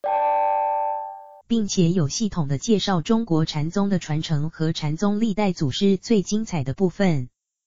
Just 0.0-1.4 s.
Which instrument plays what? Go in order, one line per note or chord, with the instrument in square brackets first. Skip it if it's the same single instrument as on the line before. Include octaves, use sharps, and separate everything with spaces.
[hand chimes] D5 G5 A5